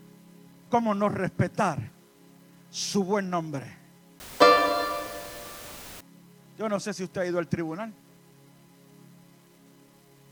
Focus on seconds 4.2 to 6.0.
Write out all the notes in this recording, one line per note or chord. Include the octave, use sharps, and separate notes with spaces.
B4 C5 D5 F5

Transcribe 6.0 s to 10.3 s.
Yo no sé si usted ha ido al tribunal.